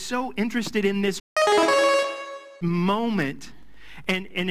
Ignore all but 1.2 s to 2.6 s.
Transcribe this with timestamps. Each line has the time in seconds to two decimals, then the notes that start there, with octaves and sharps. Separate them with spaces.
1.37 D#5
1.47 G#4
1.58 E4
1.68 C#5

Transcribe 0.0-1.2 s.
so interested in this